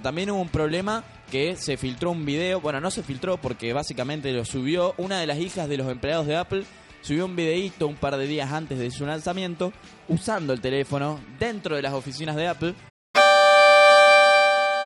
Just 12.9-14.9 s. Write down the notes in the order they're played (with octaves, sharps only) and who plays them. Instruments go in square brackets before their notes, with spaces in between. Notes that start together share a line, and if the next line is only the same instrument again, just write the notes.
[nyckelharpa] D5 G5